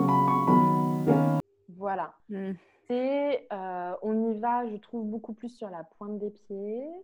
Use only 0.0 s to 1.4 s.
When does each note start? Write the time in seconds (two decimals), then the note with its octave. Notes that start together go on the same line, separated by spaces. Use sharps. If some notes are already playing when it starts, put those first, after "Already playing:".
Already playing: C#3 F#3 A#3 C#6
0.08 B5
0.28 C#6
0.47 D#3 F#3 B3 B5
1.07 D#3 A#3 C#4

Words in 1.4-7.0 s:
Voilà. Hmm. C'est, euh, on y va, je trouve, beaucoup plus sur la pointe des pieds.